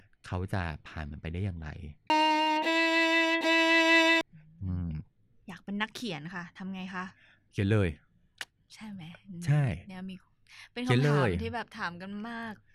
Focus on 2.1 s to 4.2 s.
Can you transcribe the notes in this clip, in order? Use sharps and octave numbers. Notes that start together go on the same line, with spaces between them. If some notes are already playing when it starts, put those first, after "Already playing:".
Already playing: D#4
E4
E4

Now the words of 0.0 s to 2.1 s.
เขาจะผ่านมันไปได้อย่างไร